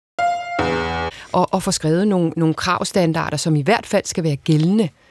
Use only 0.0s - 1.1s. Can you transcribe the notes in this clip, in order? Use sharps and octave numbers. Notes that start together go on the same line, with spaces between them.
F5
E2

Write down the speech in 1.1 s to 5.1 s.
og, og får skrevet nogle, nogle kravstandarder, som i hvert fald skal være gældende